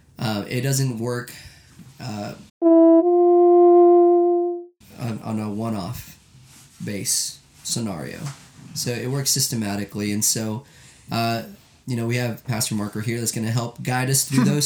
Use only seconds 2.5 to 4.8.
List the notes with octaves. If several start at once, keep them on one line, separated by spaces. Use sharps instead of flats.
E4
F4